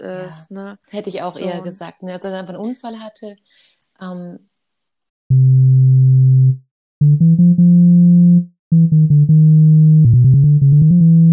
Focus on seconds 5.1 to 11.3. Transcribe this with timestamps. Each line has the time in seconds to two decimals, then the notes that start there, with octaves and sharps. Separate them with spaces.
5.30 C3
7.01 D3
7.20 E3
7.39 F3
7.58 F3
8.72 E3
8.92 D#3
9.10 D3
9.29 D#3
10.04 A#2
10.13 B2
10.24 C3
10.34 C#3
10.44 D3
10.61 C#3
10.72 D3
10.82 D#3
10.91 F3
11.00 E3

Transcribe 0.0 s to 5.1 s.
Sowas, ist. Ne? Hätte ich auch So, eher gesagt. Ne? Also, dass er einfach einen Unfall hatte, ähm,